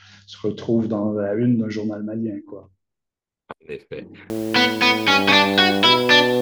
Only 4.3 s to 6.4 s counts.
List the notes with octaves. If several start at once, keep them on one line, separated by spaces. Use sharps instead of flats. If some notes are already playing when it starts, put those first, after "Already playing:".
Already playing: A2
B3
B3
G2 C#4
C#4
D4
F#4
B2 E4
D4